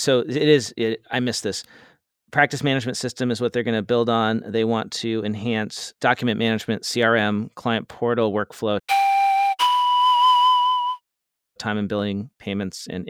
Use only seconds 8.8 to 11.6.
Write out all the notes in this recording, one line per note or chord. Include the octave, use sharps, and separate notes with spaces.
G5
B5